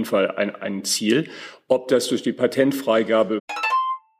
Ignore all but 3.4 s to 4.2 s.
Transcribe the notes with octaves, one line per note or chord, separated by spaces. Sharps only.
G#5
E6
A5
C6